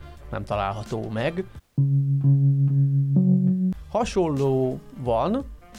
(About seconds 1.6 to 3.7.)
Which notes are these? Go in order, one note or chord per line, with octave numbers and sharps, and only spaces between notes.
C#3
C#3
C#3
F#3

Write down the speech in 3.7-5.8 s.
Hasonló van,